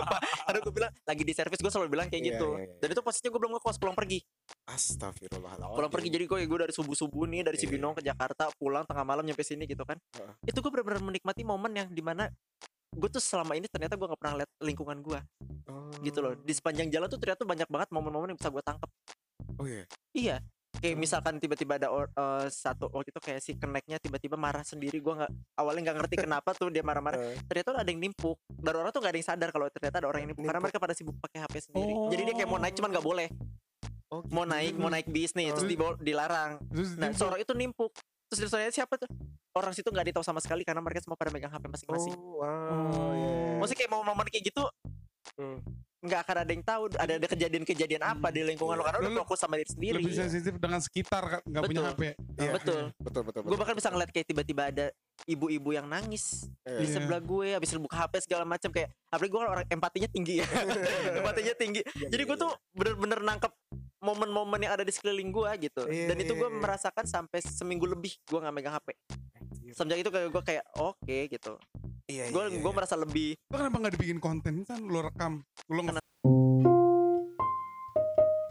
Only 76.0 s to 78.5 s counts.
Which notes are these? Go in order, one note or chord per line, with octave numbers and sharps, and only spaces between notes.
C3
F4
C6
D#5
D#5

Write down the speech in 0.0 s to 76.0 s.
Karena gue bilang lagi di servis gue selalu bilang kayak Iya, gitu. iya, iya. Dan itu posisinya gue belum ngekos pulang pergi. Astagfirullahaladzim. Pulang pergi jadi gue gue dari subuh subuh nih dari Iya. Cibinong ke Jakarta pulang tengah malam nyampe sini gitu kan. Heeh. Itu gue benar-benar menikmati momen yang di mana gue tuh selama ini ternyata gue nggak pernah lihat lingkungan gue Oh. gitu loh di sepanjang jalan tuh ternyata banyak banget momen-momen yang bisa gue tangkap Oh iya. iya kayak misalkan tiba-tiba ada or- eh, satu waktu itu kayak si keneknya tiba-tiba marah sendiri gue nggak awalnya nggak ngerti kenapa tuh dia marah-marah Eh, ternyata ada yang nimpuk dan orang tuh gak ada yang sadar kalau ternyata ada orang yang nimpuk, karena Nimpuk. mereka pada sibuk pakai HP sendiri Oh. jadi dia kayak mau naik cuman nggak boleh Oh, gitu. mau naik mau naik bis nih terus Oh. dibawa- dilarang Terus nah seorang itu nimpuk terus dia siapa tuh orang situ nggak ditahu sama sekali karena mereka semua pada megang HP masing-masing Oh, wow. iya. maksudnya kayak mau momen kayak gitu Hmm. Nggak akan ada yang tahu ada ada kejadian-kejadian apa di lingkungan lo karena udah fokus sama diri sendiri lebih sensitif dengan sekitar nggak punya Betul. HP. Iya. betul Betul betul. gue bahkan bisa ngeliat kayak tiba-tiba ada ibu-ibu yang nangis Iya. di Iya. sebelah gue habis buka HP segala macam kayak apalagi gue kan orang empatinya tinggi ya empatinya tinggi Iya, jadi iya, gue tuh bener-bener nangkep momen-momen yang ada di sekeliling gue gitu Iya, dan itu iya, gue iya. merasakan sampai seminggu lebih gue nggak megang HP semenjak itu kayak gue kayak oke gitu Iya, gue iya, iya. gue merasa lebih Lu kenapa nggak dibikin konten kan lu rekam, lu Kenapa?